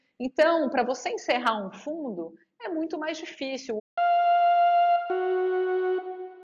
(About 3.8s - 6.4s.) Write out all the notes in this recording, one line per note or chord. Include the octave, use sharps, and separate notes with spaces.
F5
F#4